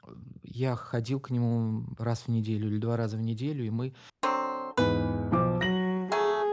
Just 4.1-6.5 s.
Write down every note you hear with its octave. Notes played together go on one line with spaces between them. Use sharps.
D3 F#3 C4
E2 G#2 B4
B1 F3 D6
F#3 A#6 F#7
F#3 A3 G#4 G#5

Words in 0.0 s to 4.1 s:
я ходил к нему раз в неделю или два раза в неделю, и мы,